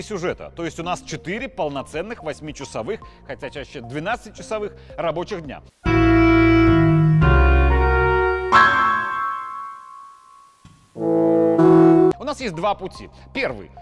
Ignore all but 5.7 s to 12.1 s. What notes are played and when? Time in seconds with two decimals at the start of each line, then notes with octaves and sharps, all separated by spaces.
5.86 A1 E4 F#4 F5
6.67 G#2 D#3
7.22 C2 C#3 F4 F#4
7.71 F#4 A#4
8.52 C6 C#6 E6 G6 G#6
10.97 A2 E3
11.59 E3 F#4